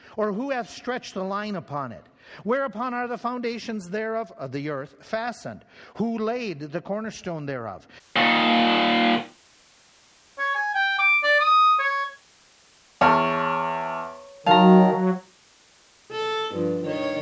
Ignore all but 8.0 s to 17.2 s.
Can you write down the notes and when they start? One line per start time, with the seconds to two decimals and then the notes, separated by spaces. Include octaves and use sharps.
8.16 A#2 D#3
10.39 C#5
10.55 G#5
10.75 G5
10.99 D6
11.23 D5
11.40 D#6
11.79 C#5
13.01 E2 C#5 A5 F6
14.46 D#3 F#3 F5 A5 A#5
16.12 A4
16.52 G2 F3
16.85 D#3 C#5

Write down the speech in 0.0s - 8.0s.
Or who hath stretched the line upon it? Whereupon are the foundations thereof of the earth fastened? Who laid the cornerstone thereof?